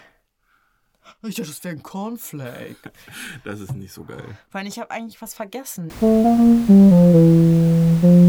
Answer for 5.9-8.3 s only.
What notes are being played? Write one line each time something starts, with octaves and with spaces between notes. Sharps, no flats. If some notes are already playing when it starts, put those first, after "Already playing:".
A3
A#3
A#3
G3
F3
E3
F3